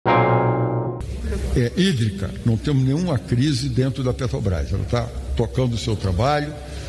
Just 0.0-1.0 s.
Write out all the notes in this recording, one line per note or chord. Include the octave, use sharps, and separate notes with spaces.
B1 A#2 C4 A#4 F5 G#5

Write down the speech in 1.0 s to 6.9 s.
é, hídrica, não temos nenhuma crise dentro da Petrobras. Ela está tocando o seu trabalho